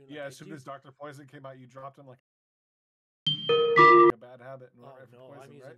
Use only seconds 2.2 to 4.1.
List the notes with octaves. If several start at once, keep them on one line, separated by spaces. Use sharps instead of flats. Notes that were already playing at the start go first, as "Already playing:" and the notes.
G7
A#4
F4 D6 B6